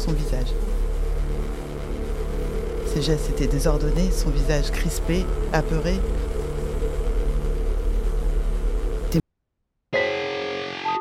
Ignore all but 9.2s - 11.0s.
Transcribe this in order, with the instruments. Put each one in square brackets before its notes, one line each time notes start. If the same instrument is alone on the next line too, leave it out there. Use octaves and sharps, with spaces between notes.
[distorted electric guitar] F#4 G#4 [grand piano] C5 B6 [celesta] C#5
[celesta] A5 D#6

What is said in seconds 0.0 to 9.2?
son visage. Ses gestes étaient désordonnés, son visage crispé, apeuré. Des